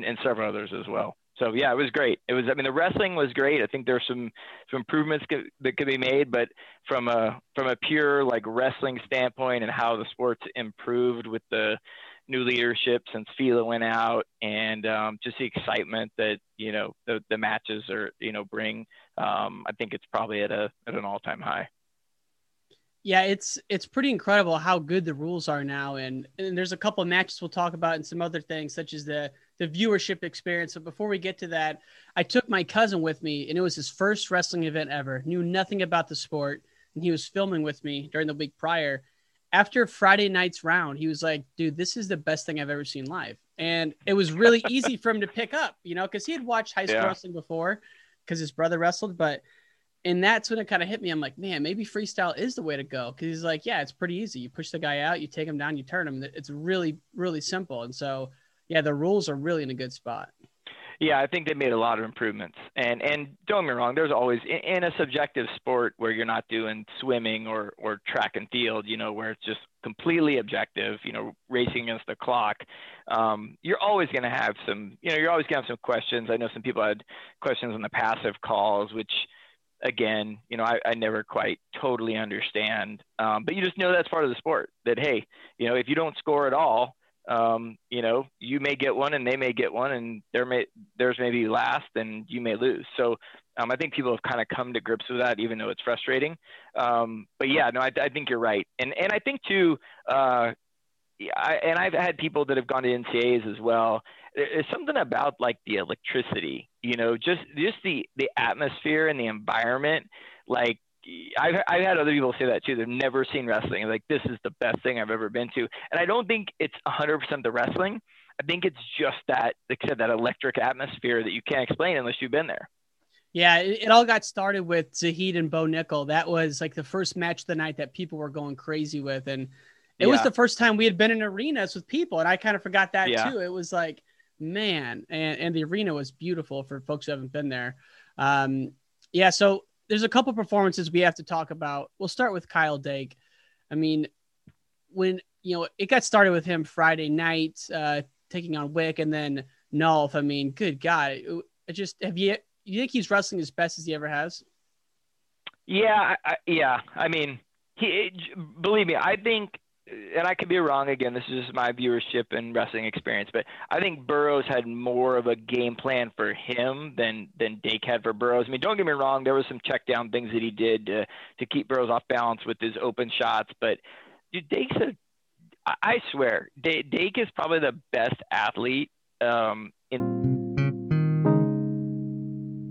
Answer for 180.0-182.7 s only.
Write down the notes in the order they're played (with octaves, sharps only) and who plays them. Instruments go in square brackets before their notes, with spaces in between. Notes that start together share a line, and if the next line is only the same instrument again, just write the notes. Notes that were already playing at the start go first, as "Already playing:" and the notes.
Already playing: [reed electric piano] A#2 G3 C4 F4
[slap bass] C3
C#3
D#3
[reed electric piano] C#3 G#3 D#4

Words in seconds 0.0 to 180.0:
and several others as well. So yeah, it was great. It was. I mean, the wrestling was great. I think there's some some improvements could, that could be made, but from a from a pure like wrestling standpoint and how the sports improved with the new leadership since FILA went out, and um, just the excitement that you know the the matches are you know bring. Um, I think it's probably at a at an all time high. Yeah, it's it's pretty incredible how good the rules are now, and, and there's a couple of matches we'll talk about and some other things such as the the viewership experience. But before we get to that, I took my cousin with me, and it was his first wrestling event ever. Knew nothing about the sport, and he was filming with me during the week prior after Friday night's round, he was like, dude, this is the best thing I've ever seen live. And it was really easy for him to pick up, you know, because he had watched high school yeah. wrestling before because his brother wrestled. But, and that's when it kind of hit me. I'm like, man, maybe freestyle is the way to go. Cause he's like, yeah, it's pretty easy. You push the guy out, you take him down, you turn him. It's really, really simple. And so, yeah, the rules are really in a good spot. Yeah, I think they made a lot of improvements. And and don't get me wrong, there's always in, a subjective sport where you're not doing swimming or or track and field, you know, where it's just completely objective, you know, racing against the clock, um, you're always going to have some, you know, you're always going to have some questions. I know some people had questions on the passive calls, which again, you know, I, I never quite totally understand. Um, but you just know that's part of the sport that, hey, you know, if you don't score at all, um, you know, you may get one and they may get one and there may, theirs may be last and you may lose. So um, I think people have kind of come to grips with that, even though it's frustrating. Um, but yeah, no, I, I, think you're right. And, and I think too, uh, I, and I've had people that have gone to NCAAs as well. There's something about like the electricity, you know, just just the the atmosphere and the environment. Like I've I've had other people say that too. They've never seen wrestling. Like this is the best thing I've ever been to. And I don't think it's 100% the wrestling. I think it's just that, like I said, that electric atmosphere that you can't explain unless you've been there. Yeah, it, it all got started with Zahid and Bo Nickal. That was like the first match of the night that people were going crazy with, and it yeah. was the first time we had been in arenas with people, and I kind of forgot that yeah. too. It was like, man, and, and the arena was beautiful for folks who haven't been there. Um, yeah, so there's a couple performances we have to talk about. We'll start with Kyle Dake. I mean, when you know it got started with him Friday night, uh, taking on Wick, and then Nolf. I mean, good God, it just have you you think he's wrestling as best as he ever has? Yeah, I, yeah. I mean, he believe me, I think and I could be wrong again. This is just my viewership and wrestling experience, but I think Burroughs had more of a game plan for him than than Dake had for Burroughs. I mean, don't get me wrong. There was some check down things that he did to to keep Burroughs off balance with his open shots, but dude, Dake's a I swear, Dake is probably the best athlete um, in